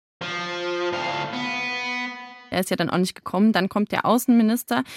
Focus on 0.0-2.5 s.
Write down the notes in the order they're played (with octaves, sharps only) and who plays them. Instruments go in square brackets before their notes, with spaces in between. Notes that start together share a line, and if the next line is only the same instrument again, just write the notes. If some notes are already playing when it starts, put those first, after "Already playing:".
[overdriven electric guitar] F3
A2 F5
B3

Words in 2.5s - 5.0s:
Er ist ja dann auch nicht gekommen. Dann kommt der Außenminister.